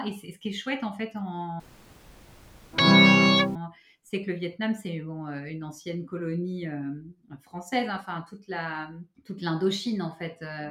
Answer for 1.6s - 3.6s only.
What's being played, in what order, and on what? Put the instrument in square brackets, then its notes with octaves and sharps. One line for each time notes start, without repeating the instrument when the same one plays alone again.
[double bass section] C3 E3 G3 [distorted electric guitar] C#5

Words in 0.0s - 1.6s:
Et ce qui est chouette, en fait,